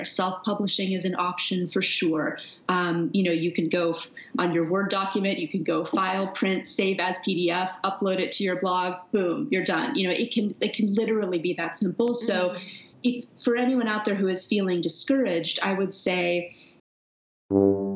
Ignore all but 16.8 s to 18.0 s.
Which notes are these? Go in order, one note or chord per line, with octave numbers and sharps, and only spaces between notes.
G2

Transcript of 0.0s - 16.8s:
Self-publishing is an option for sure. Um, you know, you can go f- on your Word document, you can go file, print, save as PDF, upload it to your blog. Boom, you're done. You know, it can it can literally be that simple. So, mm if, for anyone out there who is feeling discouraged, I would say